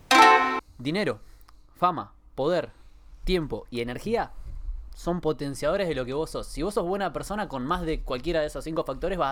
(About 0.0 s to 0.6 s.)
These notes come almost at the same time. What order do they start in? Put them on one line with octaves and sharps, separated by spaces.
C4 E4 A4 F#4